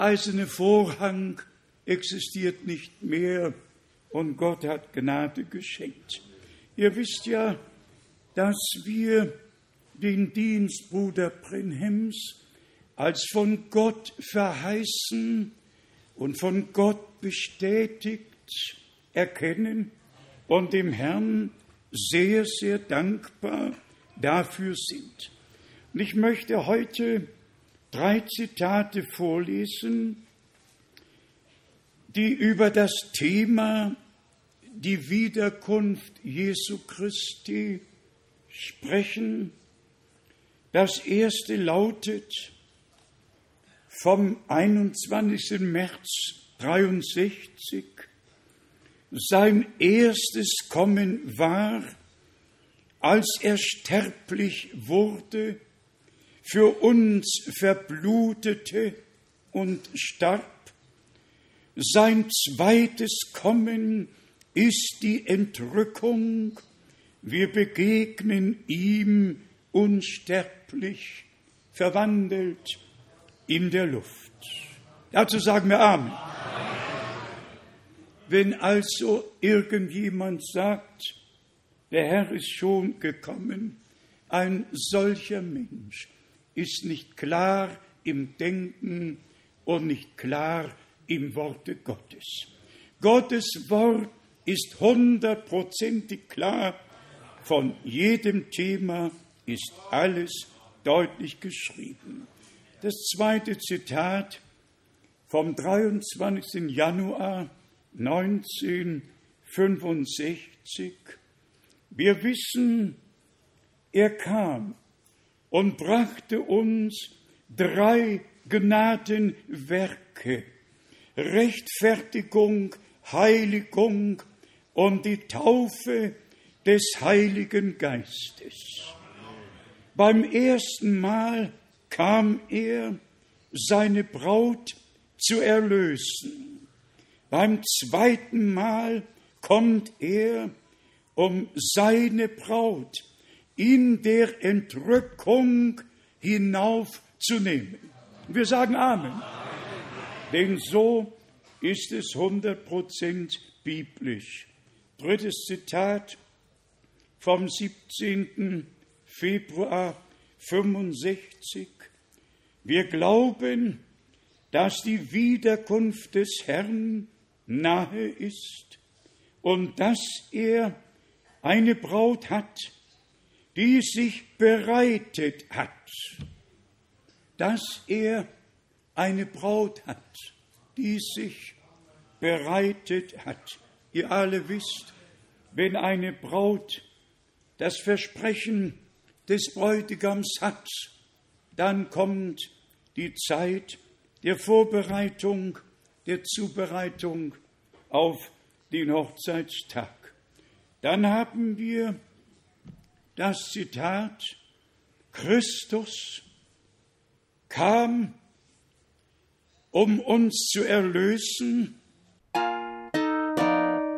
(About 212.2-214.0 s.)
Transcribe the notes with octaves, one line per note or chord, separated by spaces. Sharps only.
A#3 F4 G#5
D#4 A4 D#5
F3 A#3 B3 D#4 D5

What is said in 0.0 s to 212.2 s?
eiserne Vorhang existiert nicht mehr und Gott hat Gnade geschenkt. Ihr wisst ja, dass wir den Dienst Bruder Brenhems als von Gott verheißen und von Gott bestätigt erkennen und dem Herrn sehr, sehr dankbar dafür sind. Und ich möchte heute drei Zitate vorlesen, die über das Thema die Wiederkunft Jesu Christi sprechen. Das erste lautet vom 21. März 63. Sein erstes Kommen war, als er sterblich wurde für uns verblutete und starb. Sein zweites Kommen ist die Entrückung. Wir begegnen ihm unsterblich, verwandelt in der Luft. Dazu sagen wir Amen. Wenn also irgendjemand sagt, der Herr ist schon gekommen, ein solcher Mensch ist nicht klar im Denken und nicht klar im Worte Gottes. Gottes Wort ist hundertprozentig klar. Von jedem Thema ist alles deutlich geschrieben. Das zweite Zitat vom 23. Januar 1965. Wir wissen, er kam und brachte uns drei Gnadenwerke, Rechtfertigung, Heiligung und die Taufe des Heiligen Geistes. Beim ersten Mal kam er, seine Braut zu erlösen. Beim zweiten Mal kommt er, um seine Braut in der Entrückung hinaufzunehmen. Wir sagen Amen. Amen. Denn so ist es 100% biblisch. Drittes Zitat vom 17. Februar 65. Wir glauben, dass die Wiederkunft des Herrn nahe ist und dass er eine Braut hat, die sich bereitet hat, dass er eine Braut hat, die sich bereitet hat. Ihr alle wisst, wenn eine Braut das Versprechen des Bräutigams hat, dann kommt die Zeit der Vorbereitung, der Zubereitung auf den Hochzeitstag. Dann haben wir das Zitat, Christus kam, um uns zu erlösen